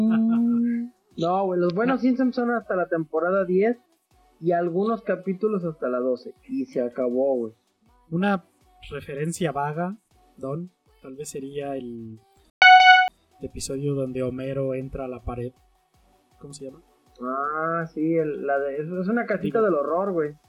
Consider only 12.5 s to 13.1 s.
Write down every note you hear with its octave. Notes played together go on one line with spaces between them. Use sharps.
F#5
F#5